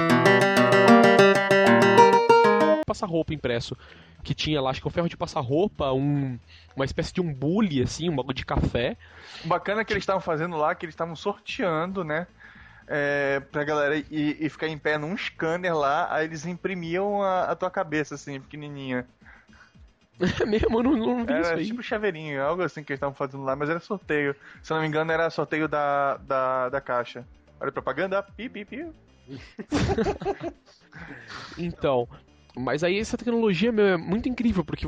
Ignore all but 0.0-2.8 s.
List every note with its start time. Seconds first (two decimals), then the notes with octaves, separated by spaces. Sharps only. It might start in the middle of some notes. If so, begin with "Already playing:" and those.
Already playing: E3
0.10 B2
0.25 G3
0.41 G3
0.57 B2
0.72 G3
0.88 A#3
1.04 G3
1.19 G3
1.35 G3
1.51 G3
1.66 A#2
1.82 G3
1.98 A#4
2.13 A#4
2.29 A#4
2.44 G#3
2.60 D#4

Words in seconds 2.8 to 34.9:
passar roupa impresso. Que tinha lá, acho que um ferro de passar roupa, um, uma espécie de um bule, assim, um bagulho de café. O bacana é que eles estavam fazendo lá, que eles estavam sorteando, né? É, pra galera ir, ir ficar em pé num scanner lá, aí eles imprimiam a, a tua cabeça, assim, pequenininha. É mesmo, eu não, não vi isso Era aí. tipo chaveirinho, algo assim que eles estavam fazendo lá, mas era sorteio. Se não me engano, era sorteio da, da, da caixa. Olha propaganda, pi, pi, pi. Então, mas aí essa tecnologia, meu, é muito incrível, porque